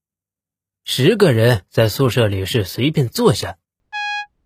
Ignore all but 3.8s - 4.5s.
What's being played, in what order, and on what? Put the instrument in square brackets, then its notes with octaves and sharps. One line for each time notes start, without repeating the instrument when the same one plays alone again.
[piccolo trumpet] G#5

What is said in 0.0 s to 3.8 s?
十个人在宿舍里是随便坐下，